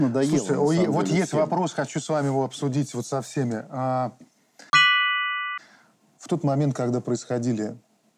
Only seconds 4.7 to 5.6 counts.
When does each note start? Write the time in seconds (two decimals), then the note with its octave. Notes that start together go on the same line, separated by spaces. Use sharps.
4.73 D6 F#6 B6 D#7 F#7